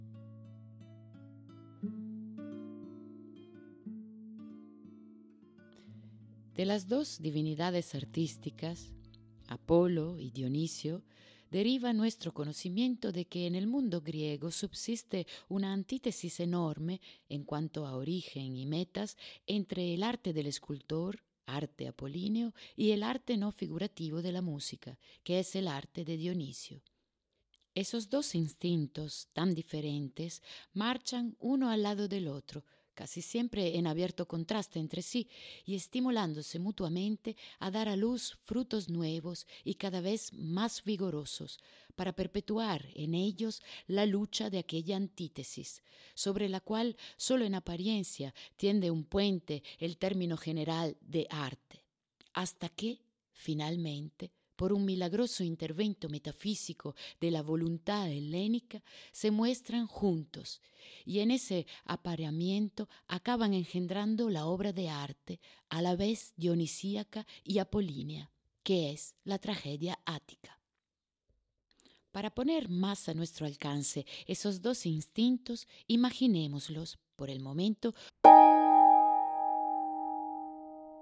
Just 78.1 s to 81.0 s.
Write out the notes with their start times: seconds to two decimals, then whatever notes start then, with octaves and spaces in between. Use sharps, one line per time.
78.24 D#4 G5 G#5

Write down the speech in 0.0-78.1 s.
De las dos divinidades artísticas, Apolo y Dionisio, deriva nuestro conocimiento de que en el mundo griego subsiste una antítesis enorme en cuanto a origen y metas entre el arte del escultor, arte apolíneo, y el arte no figurativo de la música, que es el arte de Dionisio. Esos dos instintos tan diferentes marchan uno al lado del otro, casi siempre en abierto contraste entre sí y estimulándose mutuamente a dar a luz frutos nuevos y cada vez más vigorosos, para perpetuar en ellos la lucha de aquella antítesis, sobre la cual solo en apariencia tiende un puente el término general de arte, hasta que, finalmente, por un milagroso intervento metafísico de la voluntad helénica, se muestran juntos y en ese apareamiento acaban engendrando la obra de arte, a la vez dionisíaca y apolínea, que es la tragedia ática. Para poner más a nuestro alcance esos dos instintos, imaginémoslos por el momento